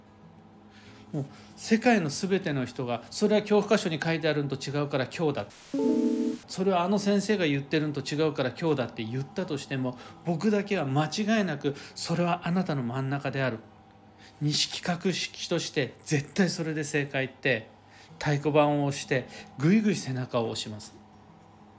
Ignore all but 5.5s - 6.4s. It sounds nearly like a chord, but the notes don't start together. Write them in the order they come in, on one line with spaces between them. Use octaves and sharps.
C#4 A4 B3 D#4 A#3